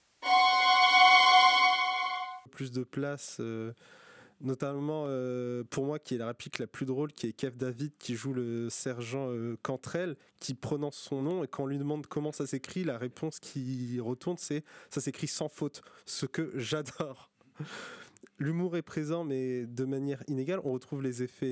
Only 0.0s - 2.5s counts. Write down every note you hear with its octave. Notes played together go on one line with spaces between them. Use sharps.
F#5 C6 C#6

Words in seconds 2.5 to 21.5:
plus de place notamment euh, pour moi qui est la réplique la plus drôle, qui est Kev David qui joue le sergent euh, Cantrell, qui prononce son nom et quand on lui demande comment ça s'écrit, la réponse qui retourne c'est ça s'écrit sans faute, ce que j'adore. L'humour est présent mais de manière inégale. On retrouve les effets